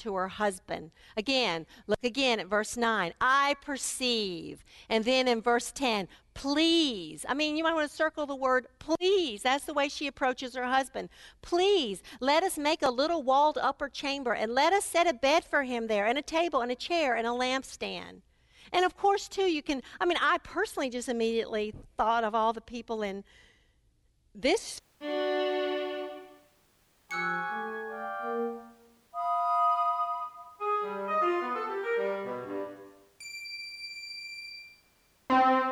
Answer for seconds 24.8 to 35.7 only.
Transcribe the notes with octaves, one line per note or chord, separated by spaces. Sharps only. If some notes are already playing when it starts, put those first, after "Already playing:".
D4 F#4
F3 G4 G#5 C#6 E6 F#6 C#7
A3
D5 F5 G5
A#3
F5 B5 D#6
G#4
G3
D#5
F4
B3
A4
G4
A#4
G3
B2
G2
D7
C4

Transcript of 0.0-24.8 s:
to her husband. Again, look again at verse 9. I perceive. And then in verse 10, please. I mean, you might want to circle the word please. That's the way she approaches her husband. Please, let us make a little walled upper chamber and let us set a bed for him there and a table and a chair and a lampstand. And of course, too, you can, I mean, I personally just immediately thought of all the people in this